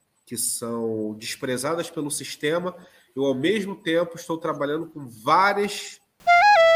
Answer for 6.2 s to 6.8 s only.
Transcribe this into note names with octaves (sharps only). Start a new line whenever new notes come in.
F5
G#5
E5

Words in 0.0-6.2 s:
que são desprezadas pelo sistema, eu ao mesmo tempo estou trabalhando com várias